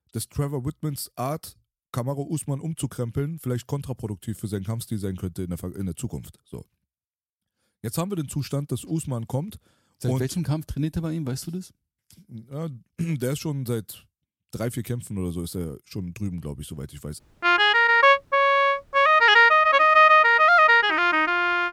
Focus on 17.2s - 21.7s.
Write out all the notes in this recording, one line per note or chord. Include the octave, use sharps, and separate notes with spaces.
F4
G#4
A#4
A#4
C#5
C#5
C#5
D#5
A#4
G#4
A#4
D#5
D#5
C#5
D#5
D#5
D#5
A#4
D#5
F5
D#5
A#4
G#4
D#4
F4
D#4
F4